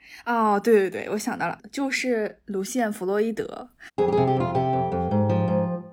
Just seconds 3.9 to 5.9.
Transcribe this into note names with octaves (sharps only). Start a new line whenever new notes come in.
F2 G#4
G4
G#4
C3
G4
F2 F4
C3 G4
F2
F2
G#2
F3
G#2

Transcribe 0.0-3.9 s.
哦，对对对，我想到了，就是卢西安·弗洛伊德，